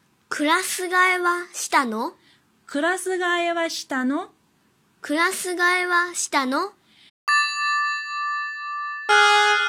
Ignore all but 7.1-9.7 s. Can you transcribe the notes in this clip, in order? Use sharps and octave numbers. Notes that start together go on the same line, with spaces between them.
D6 A6
G#4 F6 F#6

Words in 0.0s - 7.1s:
クラス替えはしたのクラス替えはしたの？クラス替えはしたの